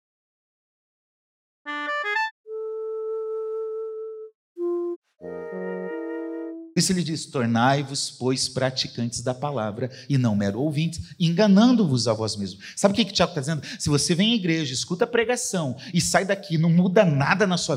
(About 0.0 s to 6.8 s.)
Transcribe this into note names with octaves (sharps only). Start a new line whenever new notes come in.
D4
D5
G#4
A5
A4
F4
F2 G#4 A#4 D#5
F#3
E4